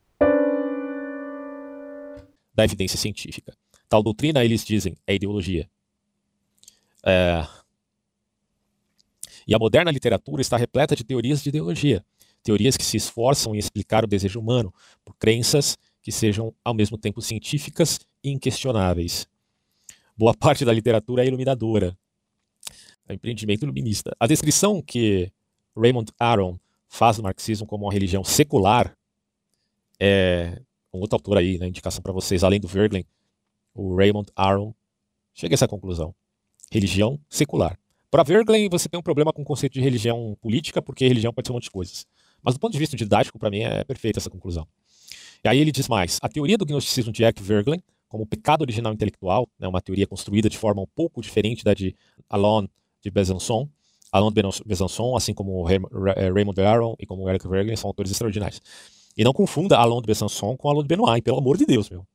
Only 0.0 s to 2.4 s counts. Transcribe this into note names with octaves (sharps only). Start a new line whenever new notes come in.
C#4 D4 B4 C5 D5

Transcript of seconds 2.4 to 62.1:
da evidência científica. Tal doutrina, eles dizem, é ideologia. É... E a moderna literatura está repleta de teorias de ideologia, teorias que se esforçam em explicar o desejo humano por crenças que sejam ao mesmo tempo científicas e inquestionáveis. Boa parte da literatura é iluminadora. É um empreendimento iluminista. A descrição que Raymond Aron faz do marxismo como uma religião secular é um outro autor aí, né, indicação para vocês, além do Verglen, o Raymond Aron, chega a essa conclusão. Religião secular. Para Verglen, você tem um problema com o conceito de religião política, porque religião pode ser um monte de coisas. Mas do ponto de vista didático, para mim, é perfeita essa conclusão. E aí ele diz mais: a teoria do gnosticismo de Eric Verglen como pecado original intelectual, né, uma teoria construída de forma um pouco diferente da de Alain de Besançon. Alain de Besançon, assim como eh, Raymond Aron e como Eric Verglen, são autores extraordinários. E não confunda Alain de Besançon com Alain de Benoit, pelo amor de Deus, meu.